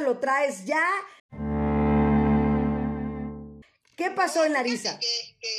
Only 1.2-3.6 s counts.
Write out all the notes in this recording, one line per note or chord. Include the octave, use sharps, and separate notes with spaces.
D2 C4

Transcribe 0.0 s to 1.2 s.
¿Lo traes ya?